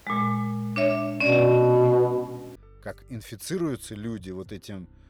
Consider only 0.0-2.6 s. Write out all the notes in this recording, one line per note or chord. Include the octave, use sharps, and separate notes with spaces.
A#2 G#3
D4 C#5 E5
B2 C#4 D5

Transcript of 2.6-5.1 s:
как инфицируются люди вот этим